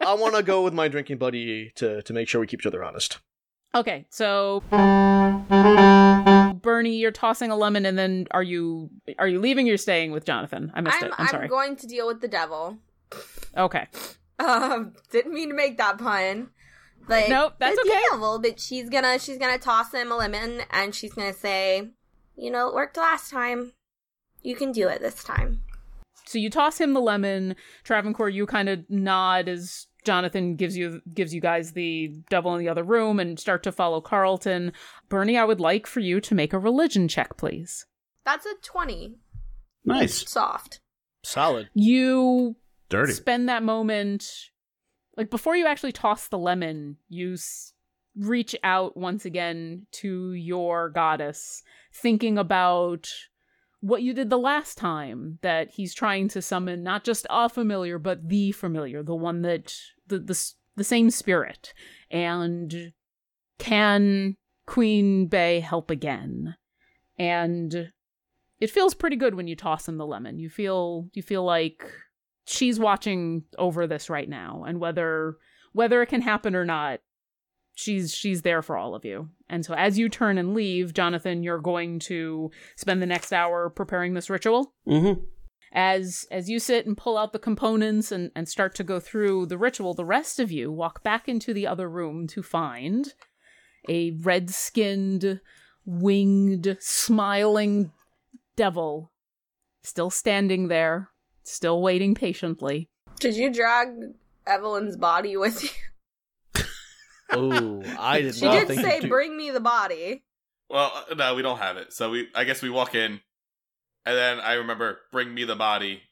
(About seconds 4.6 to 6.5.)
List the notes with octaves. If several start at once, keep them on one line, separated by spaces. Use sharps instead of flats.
G#3
G3
G3
G#3
G3
G3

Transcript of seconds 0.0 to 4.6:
I want to go with my drinking buddy to to make sure we keep each other honest. Okay, so